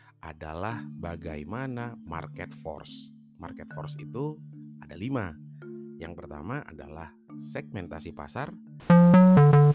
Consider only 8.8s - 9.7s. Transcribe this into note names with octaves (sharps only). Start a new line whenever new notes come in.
F3
F#3
D3
D3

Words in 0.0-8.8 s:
adalah bagaimana market force. Market force itu ada lima. Yang pertama adalah segmentasi pasar,